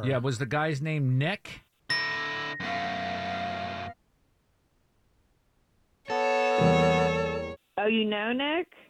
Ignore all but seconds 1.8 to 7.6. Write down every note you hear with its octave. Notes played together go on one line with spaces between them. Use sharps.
D3 E4 A#6
F#2 A3 B3 F5
B3 A4 C#5
E2 G3 A#3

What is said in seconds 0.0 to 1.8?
Yeah, was the guy's name Nick?